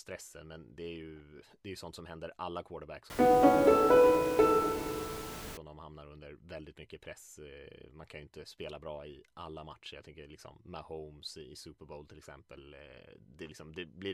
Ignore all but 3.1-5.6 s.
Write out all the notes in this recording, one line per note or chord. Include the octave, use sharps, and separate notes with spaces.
B3
C#4
A4
B4
A4